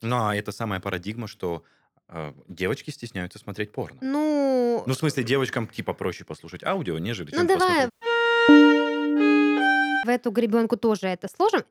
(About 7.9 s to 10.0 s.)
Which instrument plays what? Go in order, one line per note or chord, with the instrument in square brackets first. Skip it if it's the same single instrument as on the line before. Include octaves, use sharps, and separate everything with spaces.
[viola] A#4
[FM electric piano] D4
[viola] G#4
G5